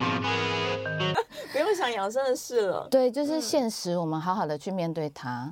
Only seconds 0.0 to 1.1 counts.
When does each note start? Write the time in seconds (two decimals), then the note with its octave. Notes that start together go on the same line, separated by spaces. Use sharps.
0.01 G#2 B2 F3 C4 D6
0.24 B3 G#4 A#4 G#5
0.60 C5 B5
0.86 D#3
1.00 F#3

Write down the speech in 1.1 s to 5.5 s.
不用想养生的事了。对，就是现实，我们好好的去面对它。